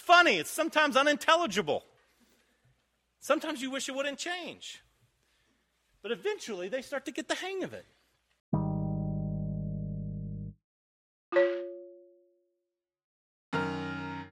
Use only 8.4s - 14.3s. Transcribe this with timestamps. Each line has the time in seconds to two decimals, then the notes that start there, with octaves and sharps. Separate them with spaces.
8.53 G#1 D#3 G3
11.32 F4 C#5
13.53 F#2 D#3 A#4 F6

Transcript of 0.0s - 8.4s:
funny, it's sometimes unintelligible. Sometimes you wish it wouldn't change. But eventually they start to get the hang of it